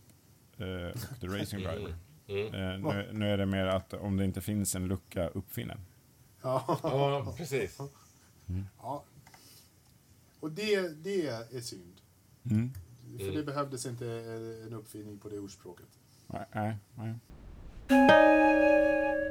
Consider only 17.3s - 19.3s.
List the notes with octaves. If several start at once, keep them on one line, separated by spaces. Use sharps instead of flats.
C4 C#5 G#5
D#4 D5